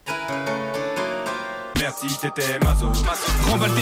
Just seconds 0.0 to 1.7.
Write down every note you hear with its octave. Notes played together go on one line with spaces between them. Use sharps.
E4 A#4 B4 G#5 A#5 B5
C#3 B4
A3 C#4 A#4
D4 E4 A4
F#3 A#3 D#4 E4 C6
F4 G4 A#4 C5 E5